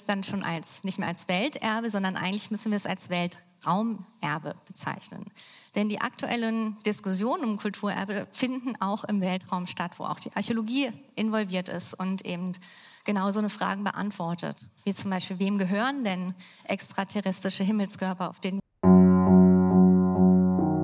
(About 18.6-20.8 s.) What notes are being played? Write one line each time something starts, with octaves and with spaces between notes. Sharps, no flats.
F#2
F#2
F#2
F#2
D#3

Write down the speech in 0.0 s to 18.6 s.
dann schon als, nicht mehr als Welterbe, sondern eigentlich müssen wir es als Weltraumerbe bezeichnen. Denn die aktuellen Diskussionen um Kulturerbe finden auch im Weltraum statt, wo auch die Archäologie involviert ist und eben genau so eine Fragen beantwortet. Wie zum Beispiel, wem gehören denn extraterrestrische Himmelskörper, auf denen